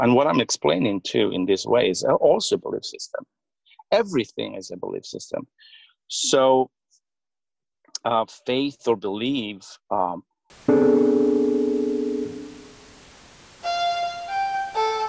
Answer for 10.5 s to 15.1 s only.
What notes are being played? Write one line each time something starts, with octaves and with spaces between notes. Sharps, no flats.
B3 C4 D4 G#4 A4
F5
G5
A4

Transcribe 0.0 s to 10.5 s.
And what I'm explaining to in this way is also a belief system. Everything is a belief system. So, uh, faith or belief um,